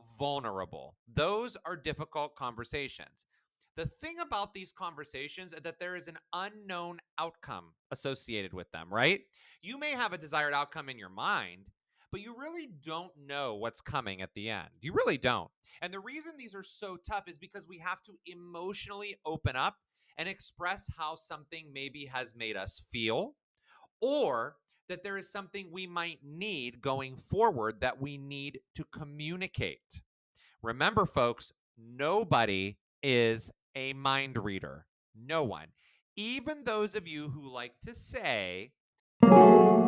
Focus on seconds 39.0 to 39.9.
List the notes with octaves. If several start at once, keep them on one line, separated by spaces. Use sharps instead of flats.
F#3 A3 A#3 F#4 G#4